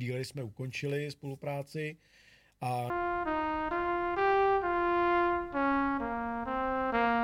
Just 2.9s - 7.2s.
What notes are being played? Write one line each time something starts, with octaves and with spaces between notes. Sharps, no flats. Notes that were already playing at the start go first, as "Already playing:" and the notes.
Already playing: F4
D#4
F4
G4
F4
C#4
A#3
C4
A#3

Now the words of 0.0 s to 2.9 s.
díly jsme ukončili spolupráci a